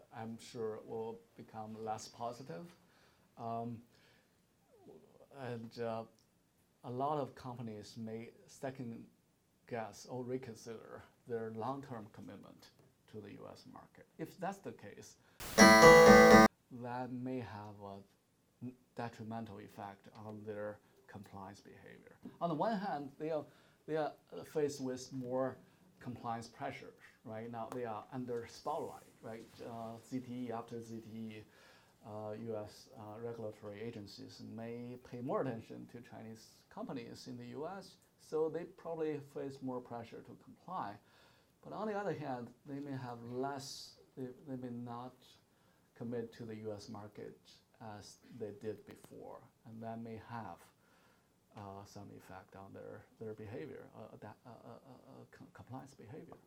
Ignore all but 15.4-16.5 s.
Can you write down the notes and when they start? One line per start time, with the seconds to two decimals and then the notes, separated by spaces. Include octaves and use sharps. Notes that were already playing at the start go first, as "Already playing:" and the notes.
15.58 A2 E4
15.82 E3
16.06 A2
16.31 A2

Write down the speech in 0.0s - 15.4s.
I'm sure, will become less positive. Um, and uh, a lot of companies may second guess or reconsider their long-term commitment to the U.S. market. If that's the case,